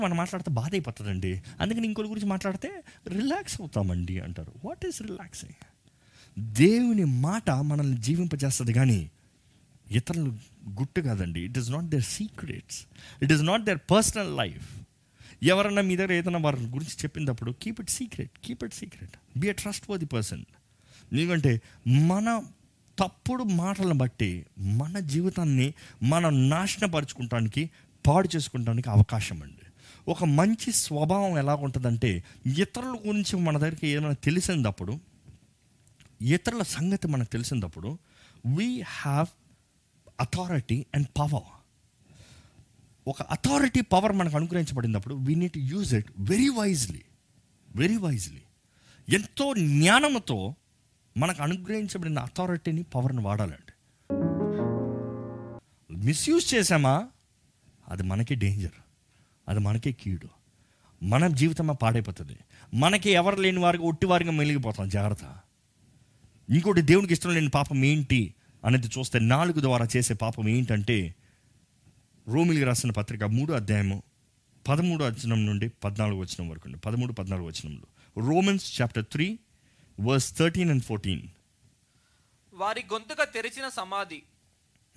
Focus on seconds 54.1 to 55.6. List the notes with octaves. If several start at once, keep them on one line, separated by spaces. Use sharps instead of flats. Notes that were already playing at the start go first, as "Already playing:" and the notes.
Already playing: G2 A3 C#4
E3
G#3
A#2
C4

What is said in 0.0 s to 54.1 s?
మనం మాట్లాడితే బాధ అయిపోతుందండి అందుకని ఇంకోటి గురించి మాట్లాడితే రిలాక్స్ అవుతామండి అంటారు. వాట్ ఈస్ రిలాక్సింగ్ దేవుని మాట మనల్ని జీవింపజేస్తుంది కానీ ఇతరులు గుట్టు కాదండి. It is not their secrets it is not their personal life ఎవరన్నా మీ దగ్గర ఏదైనా వారి గురించి చెప్పినప్పుడు keep it secret keep it secret be a trustworthy person ఎందుకంటే మన తప్పుడు మాటలను బట్టి మన జీవితాన్ని మనం నాశనపరుచుకుంటానికి పాడు చేసుకుంటానికి అవకాశం అండి. ఒక మంచి స్వభావం ఎలా ఉంటుందంటే ఇతరుల గురించి మన దగ్గరికి ఏమైనా తెలిసినప్పుడు ఇతరుల సంగతి మనకు తెలిసినప్పుడు we have authority and power ఒక అథారిటీ పవర్ మనకు అనుగ్రహించబడినప్పుడు we need use it very wisely very wisely ఎంతో జ్ఞానంతో మనకు అనుగ్రహించబడిన అథారిటీని పవర్ని వాడాలండి.